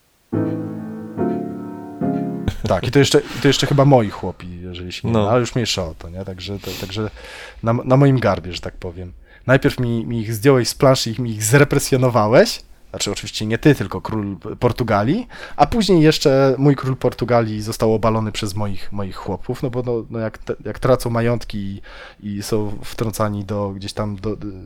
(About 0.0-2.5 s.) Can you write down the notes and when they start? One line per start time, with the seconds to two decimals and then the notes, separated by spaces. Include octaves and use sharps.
0.32 A2 E3 A3 C4 D#4
1.17 D3 F#3 A3 C4 F4
2.01 C#3 F3 G#3 C4 F4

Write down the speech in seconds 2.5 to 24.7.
Tak, i to jeszcze, i to jeszcze chyba moi chłopi, jeżeli się nie No. no. ale już mniejsza o to, nie? Także, to, także na, na moim garbie, że tak powiem. Najpierw mi, mi ich zdjąłeś z planszy i mi ich zrepresjonowałeś, znaczy oczywiście nie ty, tylko król Portugalii, a później jeszcze mój król Portugalii został obalony przez moich, moich chłopów, no bo no, no jak, jak tracą majątki i, i są wtrącani do gdzieś tam do,